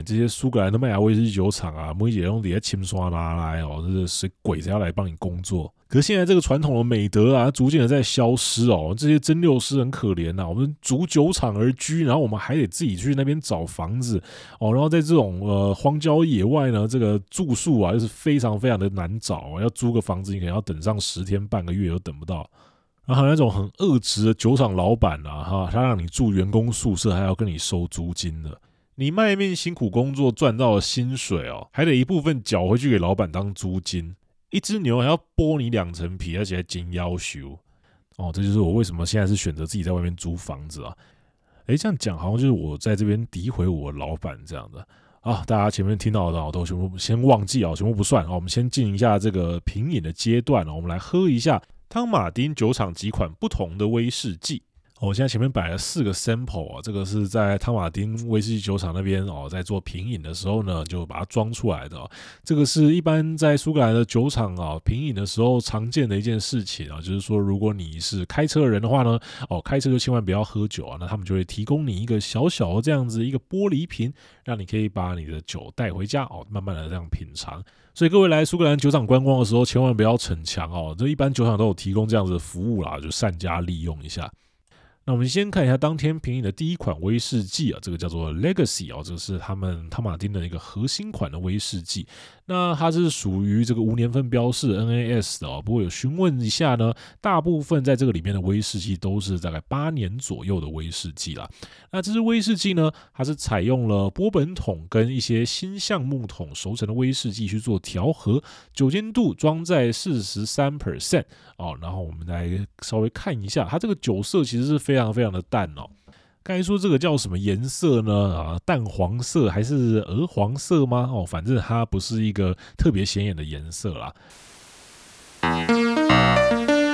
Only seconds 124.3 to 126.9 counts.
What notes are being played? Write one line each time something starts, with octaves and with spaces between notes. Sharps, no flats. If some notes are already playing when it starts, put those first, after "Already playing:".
E2
A#3
D#4
B1
D5
A#3
D4